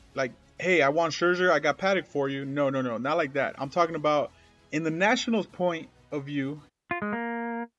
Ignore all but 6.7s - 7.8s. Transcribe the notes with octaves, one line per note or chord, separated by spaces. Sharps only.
F4
G#3
A#3